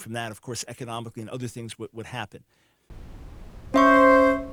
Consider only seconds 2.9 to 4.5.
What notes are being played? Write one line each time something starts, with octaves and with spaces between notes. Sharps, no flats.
C#4 C5 E5 C#6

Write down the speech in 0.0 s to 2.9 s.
from that, of course, economically and other things would, would happen.